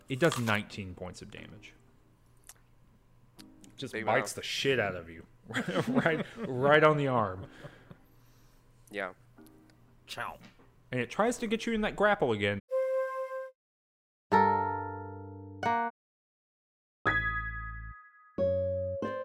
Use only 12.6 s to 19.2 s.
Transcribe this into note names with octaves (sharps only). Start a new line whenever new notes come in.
C5
G2 A4 A#4
A#3 F#5
A1 D#6 G#6 B6
F#2 C#5
C5 D5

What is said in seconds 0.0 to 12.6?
It does 19 points of damage. Just Big bites mouth. the shit out of you, right, right on the arm, Yeah. Chow. and it tries to get you in that grapple again.